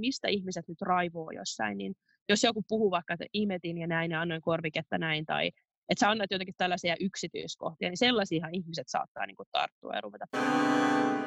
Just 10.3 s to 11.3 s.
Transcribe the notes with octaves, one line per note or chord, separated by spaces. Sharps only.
B2 D3 G#3 A3 B3 C4